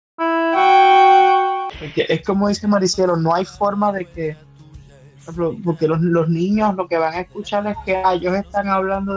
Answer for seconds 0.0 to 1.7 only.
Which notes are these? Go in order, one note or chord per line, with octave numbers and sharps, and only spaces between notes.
E4
F#4 G5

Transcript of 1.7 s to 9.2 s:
es como dice Maricielo, no hay forma de que, porque los, los niños lo que van a escuchar es que ah, ellos están hablando